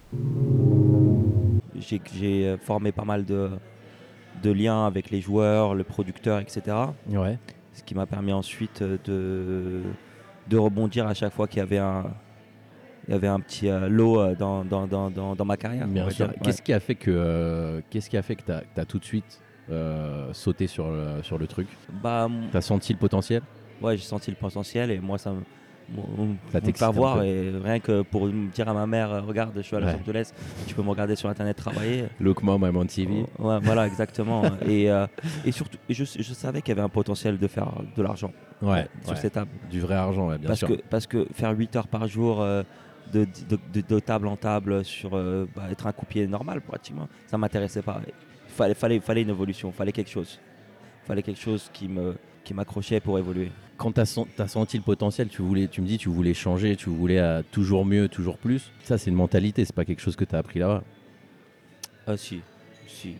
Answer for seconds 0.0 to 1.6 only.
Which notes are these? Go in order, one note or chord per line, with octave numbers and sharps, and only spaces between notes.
A#2 C#3
C3 D#3
A#2 C#3
G#2 C3
G#2 C3
G#2
G#2
G#2
F#2 A#2
G#2
F#2
A#2